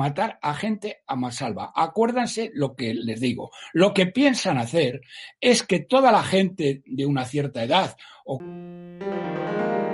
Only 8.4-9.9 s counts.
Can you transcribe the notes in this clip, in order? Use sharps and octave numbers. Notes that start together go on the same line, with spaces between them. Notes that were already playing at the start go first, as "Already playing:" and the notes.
Already playing: F3
G3
F3
D#3
F3
G#3
A#3
G3